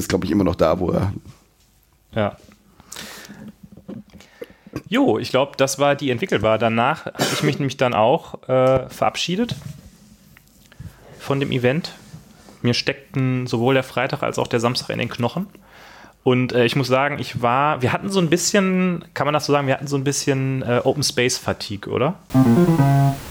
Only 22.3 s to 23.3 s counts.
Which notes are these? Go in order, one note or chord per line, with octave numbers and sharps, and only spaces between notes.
C3
A#2
F3
E3
C#3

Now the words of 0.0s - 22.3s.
jetzt, glaube ich, immer noch da, wo er. Ja. Jo, ich glaube, das war die entwickelbar. Danach habe ich mich nämlich dann auch äh, verabschiedet von dem Event. Mir steckten sowohl der Freitag als auch der Samstag in den Knochen. Und äh, ich muss sagen, ich war, wir hatten so ein bisschen, kann man das so sagen, wir hatten so ein bisschen äh, Open Space Fatigue, oder?